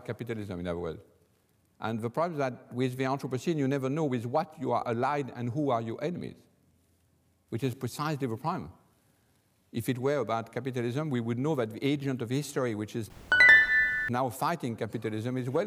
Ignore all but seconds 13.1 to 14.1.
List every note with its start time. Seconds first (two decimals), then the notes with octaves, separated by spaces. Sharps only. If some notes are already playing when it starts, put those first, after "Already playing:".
13.32 F#6
13.40 B6
13.49 A6